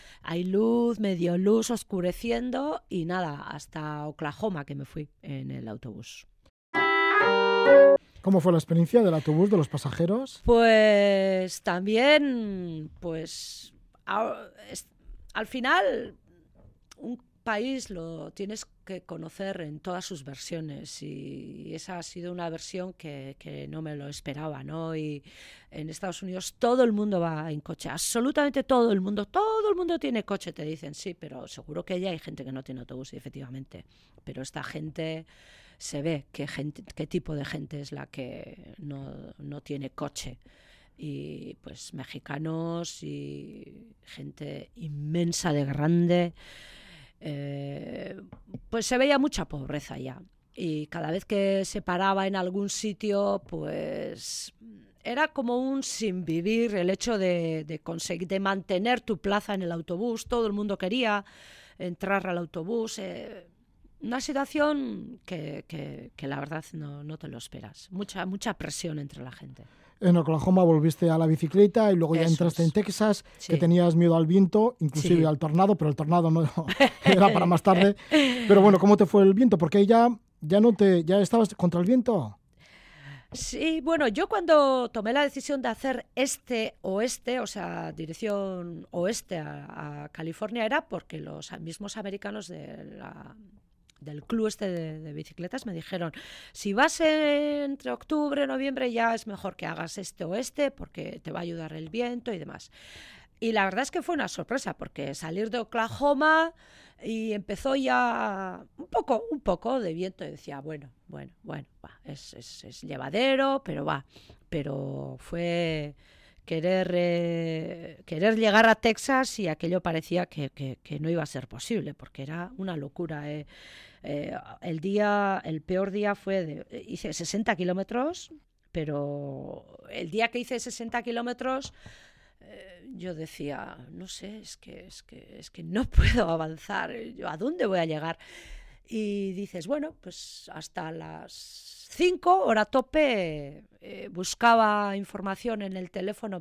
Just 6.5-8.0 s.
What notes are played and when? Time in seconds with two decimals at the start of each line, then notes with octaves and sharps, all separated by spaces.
6.74 E4 G4
7.11 G#4
7.20 G3 A#4
7.65 C#4 B4
7.73 C#5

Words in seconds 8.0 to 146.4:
¿Cómo fue la experiencia del autobús de los pasajeros? Pues también, pues a- es- al final un país lo tienes que conocer en todas sus versiones y esa ha sido una versión que, que no me lo esperaba, ¿no? Y en Estados Unidos todo el mundo va en coche, absolutamente todo el mundo, todo el mundo tiene coche, te dicen, sí, pero seguro que ya hay gente que no tiene autobús, y efectivamente, pero esta gente se ve qué, gente, qué tipo de gente es la que no, no tiene coche y pues mexicanos y gente inmensa de grande eh, pues se veía mucha pobreza ya. Y cada vez que se paraba en algún sitio, pues era como un sin vivir el hecho de, conseguir, de mantener tu plaza en el autobús. Todo el mundo quería entrar al autobús. eh, una situación que, que- que la verdad no, no te lo esperas. Mucha, mucha presión entre la gente. En Oklahoma volviste a la bicicleta y luego ya entraste es. en Texas, que tenías miedo al viento, inclusive Sí. al tornado, pero el tornado no era para más tarde. Pero bueno, ¿cómo te fue el viento? Porque ya, ya no te, ya estabas contra el viento. Sí, bueno, yo cuando tomé la decisión de hacer este oeste, o sea, dirección oeste a, a California, era porque los mismos americanos de la- del club este de, bicicletas me dijeron, si vas entre octubre noviembre ya es mejor que hagas este oeste porque te va a ayudar el viento y demás. Y la verdad es que fue una sorpresa porque salir de Oklahoma y empezó ya un poco, un poco de viento y decía, bueno, bueno, bueno, va, es, es- es llevadero, pero va. Pero fue querer, eh, querer llegar a Texas y aquello parecía que, que- no iba a ser posible porque era una locura. eh. Eh, el día, el peor día fue, de, hice 60 kilómetros, pero el día que hice 60 kilómetros eh, yo decía, no sé, es que, es que, es que no puedo avanzar, yo, ¿a dónde voy a llegar? Y dices, bueno, pues hasta las 5, hora tope, eh, buscaba información en el teléfono